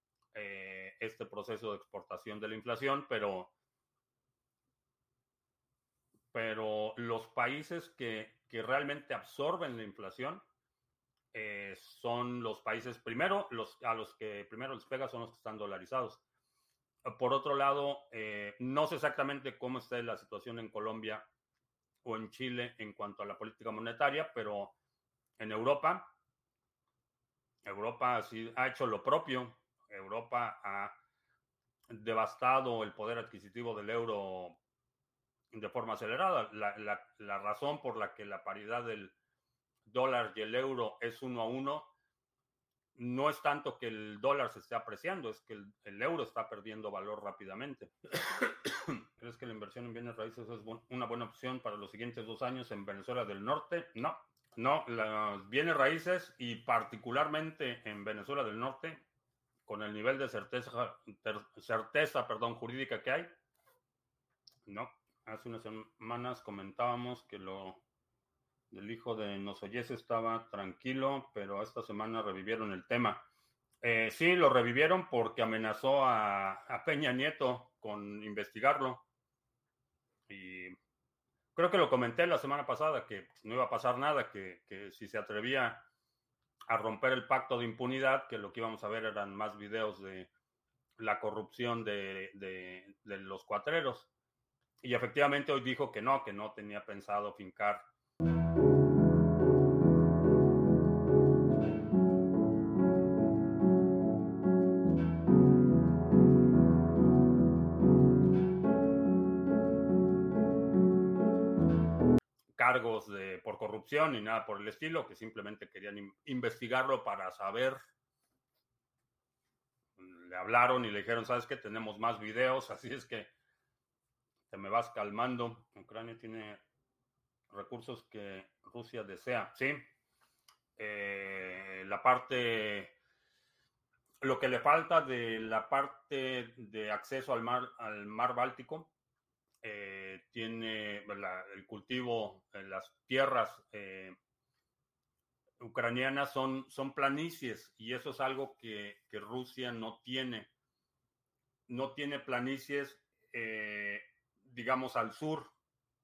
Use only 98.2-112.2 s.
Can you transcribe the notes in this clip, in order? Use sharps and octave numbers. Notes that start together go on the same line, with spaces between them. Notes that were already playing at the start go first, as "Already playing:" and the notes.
Already playing: E2
C#3 G#3 D4 F#4
E2
C#3 G#3 D4 F#4
E2
C#3 G#3 D4 F#4
E2
C#3 G#3 D4 F#4
A2
F#3 C#4
A2
F#3 C#4
A2
F#3 C#4
A2
F#3 C#4
E2
C#3 F#3 B3
E2
C#3 F#3 B3
E2
C#3 F#3 B3
E2
C#3 F#3 B3
F#3
A3 C#4
F#3
A3 C#4
F#3
A3 C#4
F#3
A3 C#4
E2
B2 G#3 D4 A4